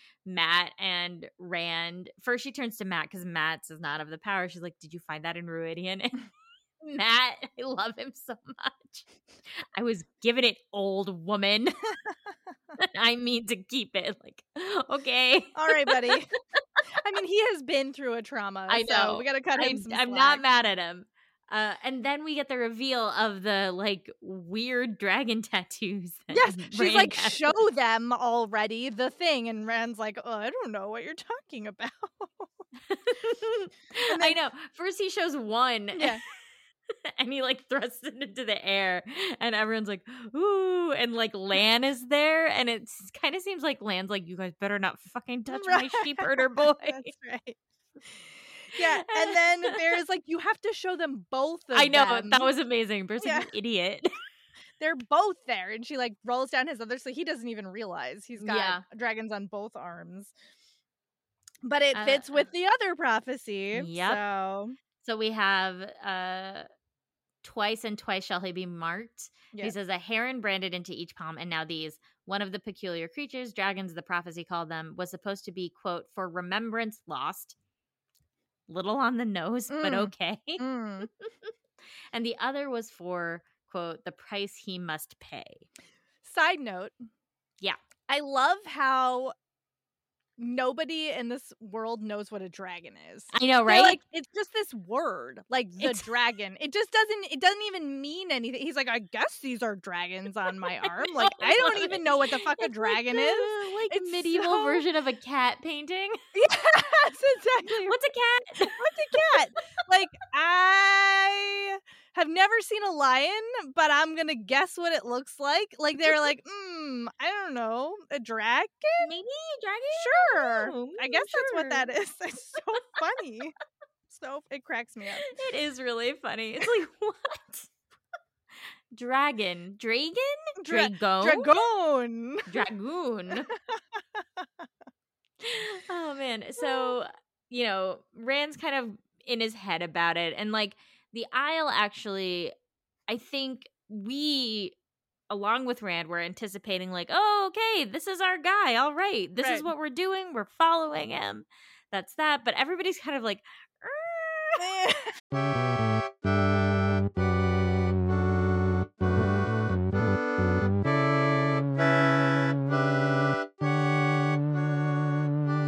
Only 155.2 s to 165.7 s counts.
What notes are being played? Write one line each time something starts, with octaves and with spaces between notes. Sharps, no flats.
C#3 G4 C#5 E5 G5
B2
A2
G2 D4 A4 E5 G5
F#2 G4 B4 D5 F#5
D4 F#4 A4
F#2 A3 D4 F#4 B4
A2
G2
A2
F#2
G2 B3 D4 A4
A2
G2
F#2
G2
C#3 E4 A4 D5
C#4 E4 B4 E5 A5
D4 G4 B4 E5
D3 G4 C#5 F#5
D4 F#4 C#5
D4 G4 D5 A5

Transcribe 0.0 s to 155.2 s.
Mat and Rand. First, she turns to Mat because Mat's is not of the power. She's like, "Did you find that in Rhuidean?" Mat, I love him so much. I was given it, old woman. I mean to keep it. Like, okay, all right, buddy. I mean, he has been through a trauma. I know. So we got to cut him. I'm, I'm not mad at him. Uh, and then we get the reveal of the like weird dragon tattoos. Yes, she's Rand like, has. show them already the thing, and Rand's like, oh, I don't know what you're talking about. then, I know. First, he shows one. Yeah. and he like thrusts it into the air, and everyone's like, "Ooh!" And like Lan is there, and it kind of seems like Lan's like, "You guys better not fucking touch right. my sheep herder boy." That's right yeah, and then there's like you have to show them both. I know them. that was amazing. Bair's yeah. like an idiot. they're both there. And she like rolls down his other so He doesn't even realize he's got Yeah. dragons on both arms. But it Uh, fits with the other prophecy. Yep. So So we have uh twice and twice shall he be marked. yeah. He says a heron branded into each palm, and now these. One of the peculiar creatures, dragons, the prophecy called them, was supposed to be, quote, for remembrance lost. Little on the nose, but Mm. okay. Mm. and the other was for, quote, the price he must pay. Side note. Yeah. I love how nobody in this world knows what a dragon is. I know, They're right? like it's just this word, like the It's- dragon. It just doesn't. It doesn't even mean anything. He's like, I guess these are dragons on my arm. Like I don't even know what the fuck a dragon like is. like It's medieval so- version of a cat painting. Yes, exactly. What's a cat? What's a cat? like I have never seen a lion, but I'm gonna guess what it looks like. Like they're like, hmm, I don't know, a dragon. Maybe a dragon? Sure, Oh, I mm, guess that's what that is. It's so funny. so it cracks me up. It is really funny. It's like what? Dragon, dragon, Dra- dragon, Dragon. dragoon. oh man. So, you know, Rand's kind of in his head about it. And like the Aiel actually, I think we along with Rand, we're anticipating like, oh, okay, this is our guy. All right. This is what we're doing. We're following him. That's that. But everybody's kind of like, Eh,